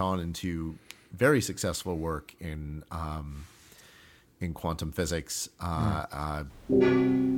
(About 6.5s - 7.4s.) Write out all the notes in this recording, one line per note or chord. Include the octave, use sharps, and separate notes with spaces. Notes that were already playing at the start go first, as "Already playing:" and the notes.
C3 G3 C4 F#4